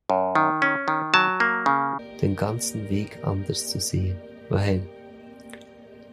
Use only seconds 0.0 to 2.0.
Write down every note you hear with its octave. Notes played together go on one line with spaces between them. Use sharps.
F#2
D#3
C#4
D#3
F#3 A5
A#3
C#3